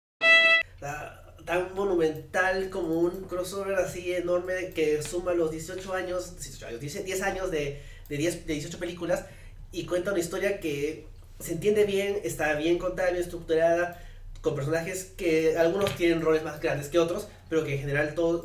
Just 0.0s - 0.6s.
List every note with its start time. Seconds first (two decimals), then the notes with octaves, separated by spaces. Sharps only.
0.22 E5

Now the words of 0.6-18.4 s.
ah, tan monumental como un crossover así enorme que suma los 18 años, 18 años 10, 10 años de, de, 10, de 18 películas y cuenta una historia que se entiende bien, está bien contada, bien estructurada, con personajes que algunos tienen roles más grandes que otros, pero que en general todo,